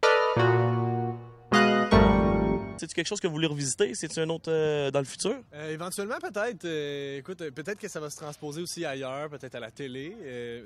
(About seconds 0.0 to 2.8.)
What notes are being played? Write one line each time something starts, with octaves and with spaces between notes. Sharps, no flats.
A4 B4 D5 D#5 F6
A#2 F#4
B2 G#3 D#5 F5 F#6
G#1 F2 G3 A3 A#4 C#6